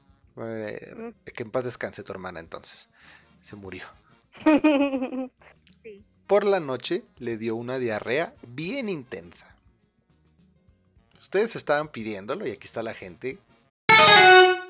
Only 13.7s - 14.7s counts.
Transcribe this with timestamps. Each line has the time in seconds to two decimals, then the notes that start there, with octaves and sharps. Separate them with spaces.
13.90 A4
13.99 D#5
14.08 G#4
14.16 F#4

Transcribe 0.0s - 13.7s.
Eh, que en paz descanse tu hermana entonces. Se murió. Sí. Por la noche le dio una diarrea bien intensa. Ustedes estaban pidiéndolo y aquí está la gente